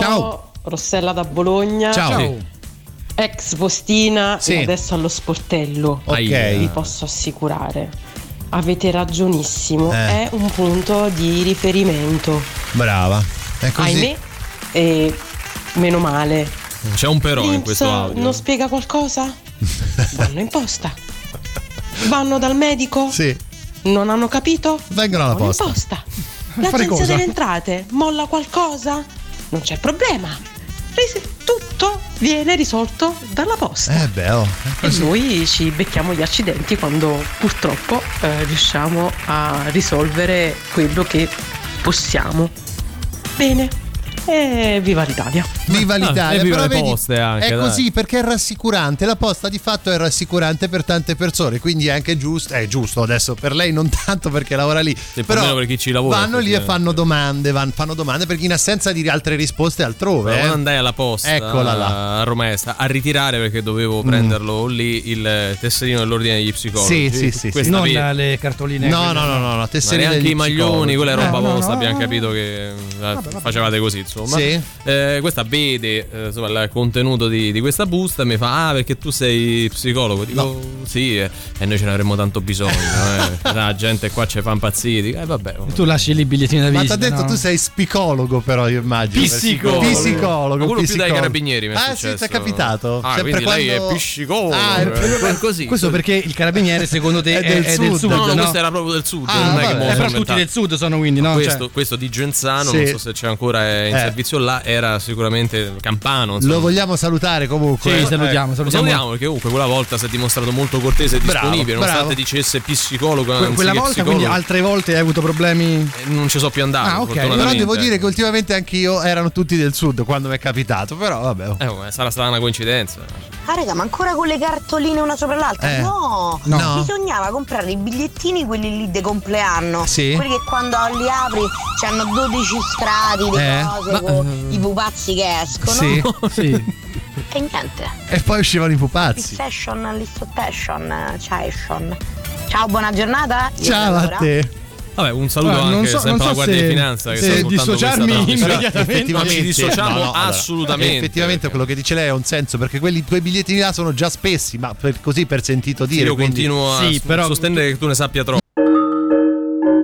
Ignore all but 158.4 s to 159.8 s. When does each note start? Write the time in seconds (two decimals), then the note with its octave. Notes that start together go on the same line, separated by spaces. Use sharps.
158.57 D#4 A#4 C#5
158.66 E6
158.75 D#6
158.92 E6
159.10 D#4 A#4 C#5
159.62 D#4 F#4 C#5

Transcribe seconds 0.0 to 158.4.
ciao. Rossella da Bologna. Ciao. Sì. Ex postina Sì. e adesso allo sportello. Ok. Vi posso assicurare. Avete ragionissimo, Eh. è un punto di riferimento. Brava. È così. Ahimè, e meno male. C'è un però in Vince questo audio. non spiega qualcosa? Vanno in posta. Vanno dal medico? Sì. Non hanno capito? Vengono alla posta. posta. L'agenzia delle entrate molla qualcosa? Non c'è problema. Tutto viene risolto dalla posta. Eh beh, oh. E noi ci becchiamo gli accidenti quando purtroppo eh, riusciamo a risolvere quello che possiamo. Bene. E viva l'Italia. Viva l'Italia, Ah, e viva però le vedi, poste anche, è dai. così perché è rassicurante. La posta di fatto è rassicurante per tante persone, quindi è anche giusto. È giusto adesso per lei, non tanto perché lavora lì. o però per chi ci lavora, vanno lì e fanno domande. van- fanno domande perché in assenza di altre risposte altrove. Quando eh. andai alla posta Eccola là. Mm. a Roma Est a ritirare perché dovevo prenderlo lì il tesserino dell'ordine degli psicologi. Sì, sì, sì, Questa non via- le cartoline. No, no, no, no, no, Ma tesserine neanche i maglioni, psicologi. quella è roba Eh, no, vostra, no, abbiamo no. capito che eh, facevate così, insomma. Sì. Eh, questa vede eh, insomma, il contenuto di, di questa busta e mi fa: Ah, perché tu sei psicologo? Dico sì, eh, e noi ce ne avremmo tanto bisogno. eh. La gente qua ci fa impazzire. Dico, eh, vabbè. Tu lasci lì i bigliettini da Ma visita. ti ha detto no? tu sei psicologo, però io immagino. Psicologo. Psicologo. Ma quello più dai carabinieri mi è Ah, sì, successo. ti è capitato. Ah, Sempre quindi lei quando- è psicologo. Ah, è così. Questo perché il carabiniere secondo te È è, del è del sud. sud, No, no, no? questo era proprio del sud. Ah, non è che Eh, tutti del sud sono quindi, no? questo, Cioè- questo di Genzano, Sì. non so se c'è ancora in Eh. Servizio là, era sicuramente campano. insomma. Lo vogliamo salutare comunque. Sì, Eh, salutiamo, Lo salutiamo. salutiamo perché comunque quella volta si è dimostrato molto cortese e Bravo, disponibile, bravo. nonostante dicesse psicologo. Que- quella volta, psicologo. quindi altre volte hai avuto problemi. Eh, non ci so più andato. Ah, ok. Però devo dire che ultimamente anch'io erano tutti del sud quando mi è capitato. Però vabbè. Eh, sarà stata una coincidenza. Ah raga, ma ancora con le cartoline una sopra l'altra? Eh, no. no. Bisognava comprare i bigliettini, quelli lì di compleanno. Sì. Quelli che quando li apri hanno 12 strati di Eh, cose ma- con i pupazzi che escono. Sì, sì. E niente. E poi uscivano i pupazzi. Session, listottation, ciao. Ciao, buona giornata. Io Ciao a te. Vabbè, un saluto non anche so- sempre non so alla Guardia se- di Finanza che se dissociarmi immediatamente. Ma ci dissociamo no, no, allora, assolutamente. Effettivamente quello che dice lei ha un senso perché quelli, quei bigliettini là sono già spessi, ma per- così per sentito dire. Io quindi- continuo a Sì, però- sostenere che tu ne sappia troppo.